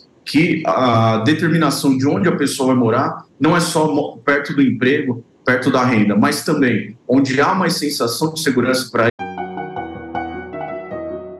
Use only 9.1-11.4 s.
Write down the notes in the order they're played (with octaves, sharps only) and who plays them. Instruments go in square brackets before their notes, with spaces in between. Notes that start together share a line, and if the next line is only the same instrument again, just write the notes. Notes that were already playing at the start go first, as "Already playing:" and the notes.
[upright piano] F#2 G5
F#3 F#5
D#3 F#5
E2 F#5
E2
E2 F#5
F#3
D#3 E5
F#5
F#3 E5
E2 D#5
F#3